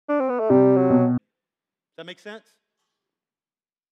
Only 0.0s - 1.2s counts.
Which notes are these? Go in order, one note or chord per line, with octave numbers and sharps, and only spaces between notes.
D4
C4
B3
A3
C3 G3
F#3
B2